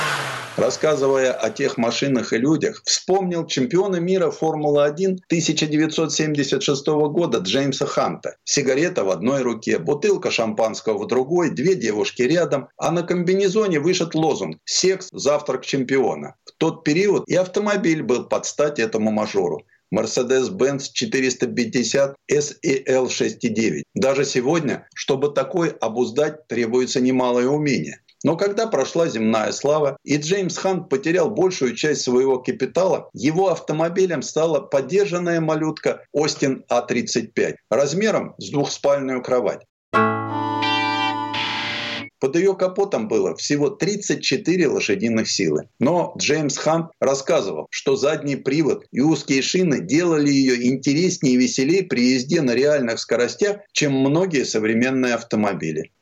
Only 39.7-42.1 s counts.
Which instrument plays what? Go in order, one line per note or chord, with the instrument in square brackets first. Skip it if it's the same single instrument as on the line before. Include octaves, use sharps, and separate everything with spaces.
[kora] A2 C#4 E5
[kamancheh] D4 B5
[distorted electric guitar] G4
A#2 D3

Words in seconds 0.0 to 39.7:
рассказывая о тех машинах и людях, вспомнил чемпиона мира Формулы-1 1976 года Джеймса Ханта. Сигарета в одной руке, бутылка шампанского в другой, две девушки рядом, а на комбинезоне вышит лозунг «Секс– завтрак чемпиона». В тот период и автомобиль был под стать этому мажору. Mercedes-Benz 450 SEL 6.9. Даже сегодня, чтобы такой обуздать, требуется немалое умение. Но когда прошла земная слава, и Джеймс Хант потерял большую часть своего капитала, его автомобилем стала поддержанная малютка Остин А35 размером с двухспальную кровать.